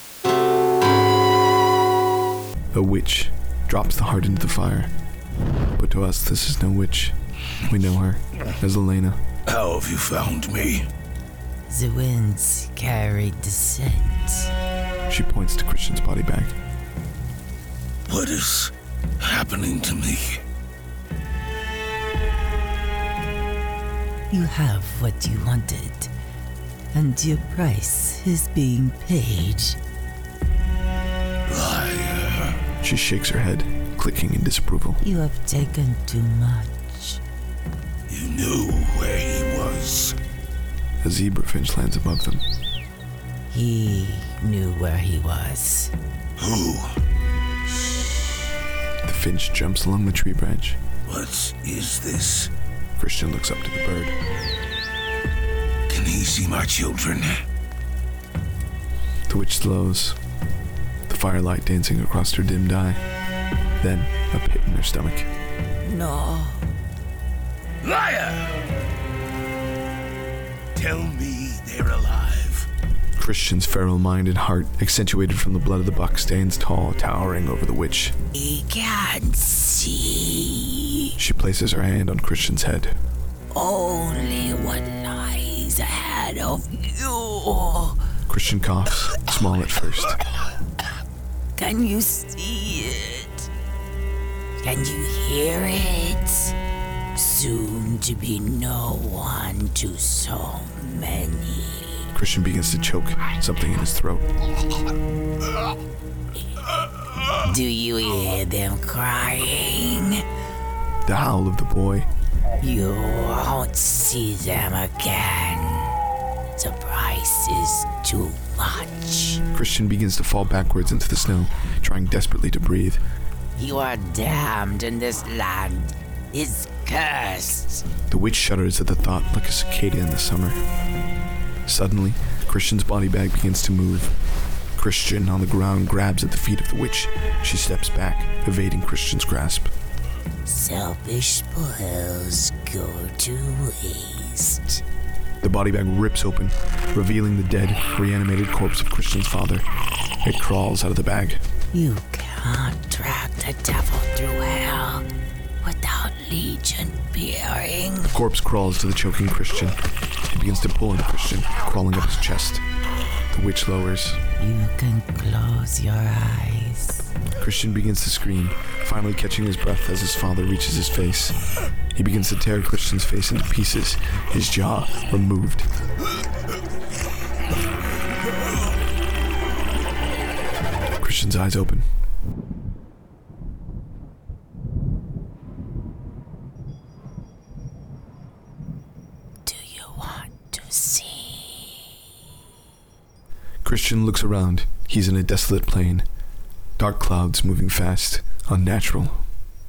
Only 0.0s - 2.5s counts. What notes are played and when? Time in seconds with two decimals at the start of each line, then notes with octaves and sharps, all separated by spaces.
0.25 C3 A3 F#4
0.81 G#2 C#4 B5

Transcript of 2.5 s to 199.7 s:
a witch, drops the heart into the fire. But to us, this is no witch. We know her as Elena. How have you found me? The winds carried the scent. She points to Christian's body bag. What is happening to me? You have what you wanted, and your price is being paid. Liar. She shakes her head, clicking in disapproval. You have taken too much. You knew where he was. A zebra finch lands above them. He knew where he was. Who? The finch jumps along the tree branch. What is this? Christian looks up to the bird. Can he see my children? The witch slows, the firelight dancing across her dimmed eye. Then, a pit in her stomach. No. Liar! Tell me they're alive. Christian's feral mind and heart, accentuated from the blood of the buck, stands tall, towering over the witch. He can't see. She places her hand on Christian's head. Only what lies ahead of you. Christian coughs, small at first. Can you see it? Can you hear it? Soon to be no one to so many. Christian begins to choke, something in his throat. Do you hear them crying? The howl of the boy, You won't see them again. The price is too much. Christian begins to fall backwards into the snow, trying desperately to breathe. You are damned in this land. Is cursed. The witch shudders at the thought like a cicada in the summer. Suddenly, Christian's body bag begins to move. Christian on the ground grabs at the feet of the witch. She steps back, evading Christian's grasp. Selfish spoils go to waste. The body bag rips open, revealing the dead, reanimated corpse of Christian's father. It crawls out of the bag. You can't drag the devil through hell Legion bearing. The corpse crawls to the choking Christian. He begins to pull on Christian, crawling up his chest. The witch lowers. You can close your eyes. Christian begins to scream, finally catching his breath as his father reaches his face. He begins to tear Christian's face into pieces, his jaw removed. Christian's eyes open. Do you want to see? Christian looks around. He's in a desolate plain. Dark clouds moving fast, unnatural.